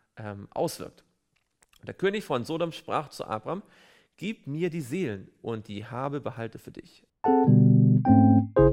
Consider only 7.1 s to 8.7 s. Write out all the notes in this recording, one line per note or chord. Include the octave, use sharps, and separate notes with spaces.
C4 G#4 A4 F#5 A5
B2 D3 G3 B3
G#2 A3 C4 C#4 G5
G#1 C#3 E4 G#4 C5